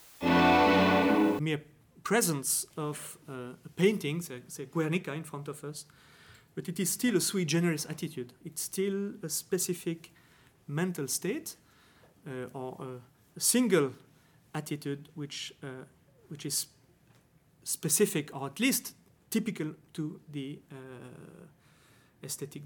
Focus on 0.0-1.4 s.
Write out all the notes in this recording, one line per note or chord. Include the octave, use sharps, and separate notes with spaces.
F2 A3 D4 F#4 B4
F#2
G#2